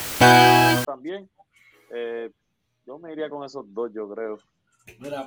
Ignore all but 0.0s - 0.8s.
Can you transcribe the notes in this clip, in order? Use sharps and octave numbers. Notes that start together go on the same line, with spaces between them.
B2 E4 F#5 G#5 G6